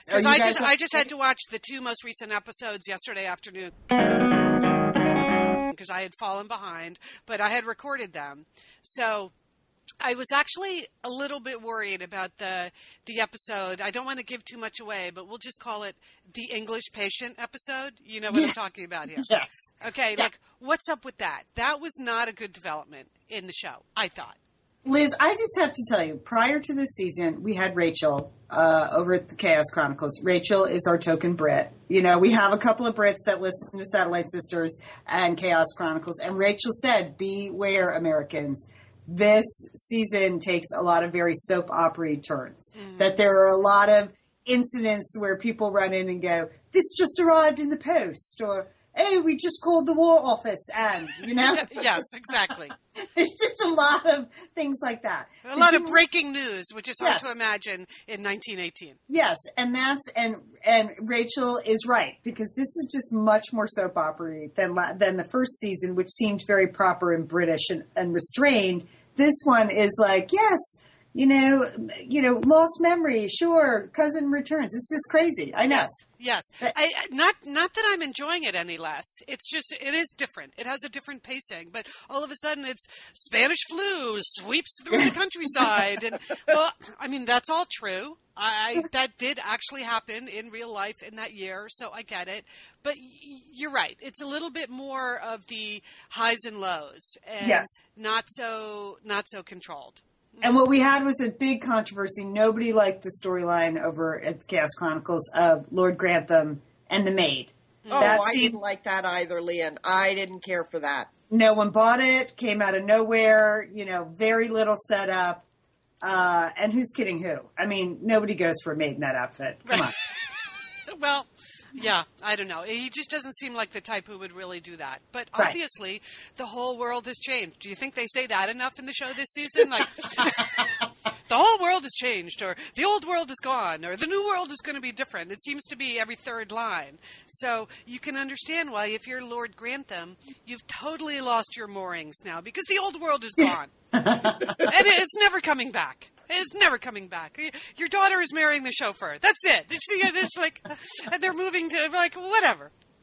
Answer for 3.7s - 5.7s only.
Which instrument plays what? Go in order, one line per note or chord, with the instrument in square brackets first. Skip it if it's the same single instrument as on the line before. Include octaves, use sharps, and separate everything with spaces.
[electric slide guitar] B3
G#2 D#3 F#3 A#3
A#3
B3
G#2 D#3 F#3
G#2 D#3 F#3
G#2 D#3 F#3 C#4
D#4
C#4
G#2 F#3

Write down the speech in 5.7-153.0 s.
because I had fallen behind, but I had recorded them. So I was actually a little bit worried about the the episode. I don't want to give too much away, but we'll just call it the English patient episode. You know what I'm talking about here. Yes. Okay, Yeah. like what's up with that? That was not a good development in the show. I thought. Liz, I just have to tell you, prior to this season, we had Rachel uh, over at the Chaos Chronicles. Rachel is our token Brit. You know, we have a couple of Brits that listen to Satellite Sisters and Chaos Chronicles, and Rachel said, "Beware, Americans." This season takes a lot of very soap opera turns. Mm. That there are a lot of incidents where people run in and go, "This just arrived in the post," or "Hey, we just called the War Office," and you know, yes, exactly. there's just a lot of things like that. A lot of breaking news, which is hard Yes. to imagine in 1918. Yes, and that's and and Rachel is right because this is just much more soap opera than than the first season, which seemed very proper and British and, and restrained. This one is like, yes, you know, you know, lost memory, sure, cousin returns. It's just crazy. I know. Yes, yes. But- I, not not that I'm enjoying it any less. It's just it is different. It has a different pacing. But all of a sudden, it's Spanish flu sweeps through the countryside, and well, I mean that's all true. I that did actually happen in real life in that year, so I get it. But y- you're right. It's a little bit more of the highs and lows, and Yes. not so not so controlled. And what we had was a big controversy. Nobody liked the storyline over at Chaos Chronicles of Lord Grantham and the maid. Oh, That I seemed- didn't like that either, Lian. I didn't care for that. no one bought it, came out of nowhere, you know, very little setup. Uh, and who's kidding who? I mean, nobody goes for a maid in that outfit. Come on. Well, yeah, I don't know. He just doesn't seem like the type who would really do that. But Right. obviously, the whole world has changed. Do you think they say that enough in the show this season? Like, the whole world has changed, or the old world is gone, or the new world is going to be different. It seems to be every third line. So you can understand why, if you're Lord Grantham, you've totally lost your moorings now because the old world is gone. and it's never coming back. It's never coming back. Your daughter is marrying the chauffeur. That's it. It's, it's like, and they're moving to like whatever.